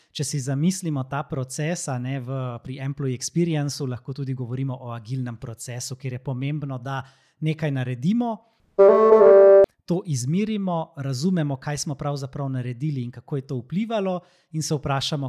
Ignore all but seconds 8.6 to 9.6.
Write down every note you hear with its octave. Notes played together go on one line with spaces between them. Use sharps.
G3
A3
A3
G3